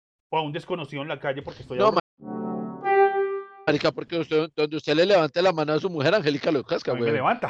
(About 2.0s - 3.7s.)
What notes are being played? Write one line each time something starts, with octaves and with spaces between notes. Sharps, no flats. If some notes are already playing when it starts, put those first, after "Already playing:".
D2 C3 F#3
G4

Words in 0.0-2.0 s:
O a un desconocido en la calle porque estoy No, aburrido.